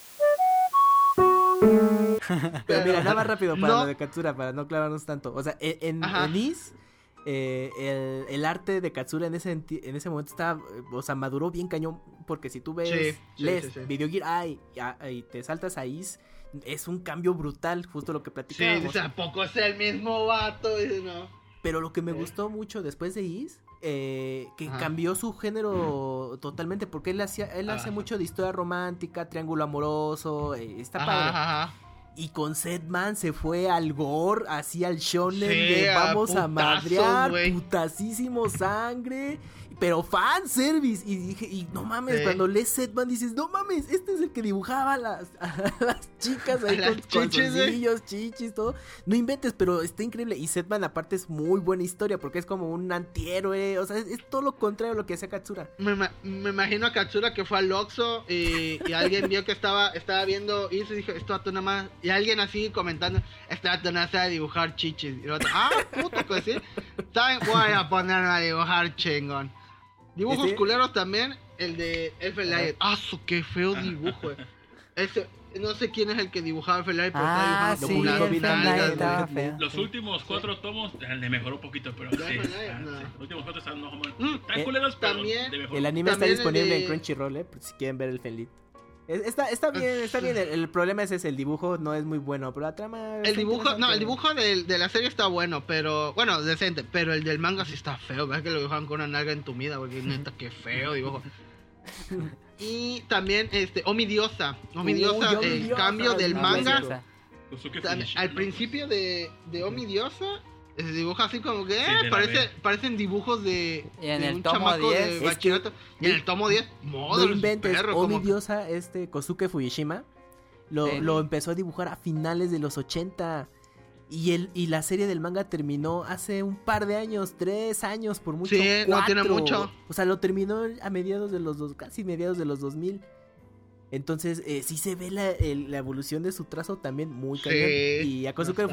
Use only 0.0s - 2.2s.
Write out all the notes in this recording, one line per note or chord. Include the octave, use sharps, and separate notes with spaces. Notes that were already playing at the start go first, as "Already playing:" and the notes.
D5
F#5
C#6
F#4 C#6
G#3 A3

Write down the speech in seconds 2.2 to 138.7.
Pero mira, nada más rápido para No. lo de Katsura, para no clavarnos tanto. O sea, en, en, Ajá. en Is, eh, el, el arte de Katsura en ese, en ese momento estaba, o sea, maduró bien cañón. Porque si tú ves, Sí, sí, lees sí, sí. Video Gear Eye y, a- y te saltas a Is, es un cambio brutal, justo lo que Sí, platicábamos. dice, ¿a poco es el mismo vato? No. Pero lo que me Sí. gustó mucho después de Is, eh, que Ajá. cambió su género totalmente, porque él hacía, él hace Ajá. mucho de historia romántica, triángulo amoroso, eh, está Ajá, padre. Y con Setman se fue al gore, así al shonen Sí, de a vamos a madrear, güey. putasísimo sangre, pero fan service. Y dije, y no mames, Sí. cuando lees Setman dices, no mames, este es el que dibujaba a las, a las chicas ahí A con chichis, chichis, todo. No inventes, pero está increíble. Y Setman aparte es muy buena historia porque es como un antihéroe, o sea, es, es todo lo contrario a lo que hacía Katsura. Me, me imagino a Katsura que fue al Oxxo y, y alguien vio que estaba, estaba viendo y se dijo, esto vato nada más. Y alguien así comentando, este vato no sabe dibujar chichis. Y el otro, ah, puto, que sí. ¿Saben? Voy a ponerme a dibujar chingón. Dibujos culeros también, el de Elfen Lion. Ah, su qué feo dibujo, eh. Ese, no sé quién es el que dibujaba Elfen Lion, pero Ah, está sí, dibujando feo. Los últimos cuatro tomos eh, le mejoró un poquito, pero sí. Sí. Los últimos cuatro están no, como- Mm, están culeros, pero también le mejoró. El anime está También disponible de- en Crunchyroll, eh, por si quieren ver el Fenlit. Es- Está, está bien, está bien. El, el problema es ese, el dibujo no es muy bueno, pero la trama. El dibujo, no, el dibujo del- de, la serie está bueno, pero, bueno, decente, pero el del manga sí está feo, ¿verdad? Que lo dibujan con una nalga entumida, porque neta, qué feo dibujo. Y también, este, Omi Diosa, Omi Uy, Diosa, Omi el cambio del manga, al principio de, de Omi Diosa, se dibuja así como que, Sí, eh, la parece, parecen dibujos de, Y en de el un tomo chamaco 10, de es bachillerato. Y en el tomo 10, modo, No inventes, perro, Omi como- Diosa, este Kosuke Fujishima, lo, Sí. lo empezó a dibujar a finales de los 80. Y, el, y la serie del manga terminó hace un par de años, tres años por mucho. Sí, no tiene cuatro. mucho. O sea, lo terminó a mediados de los dos, casi mediados de los 2000. Entonces, eh, sí se ve la, el- la evolución de su trazo también muy Sí, cañón. Y a Kosuke bastante.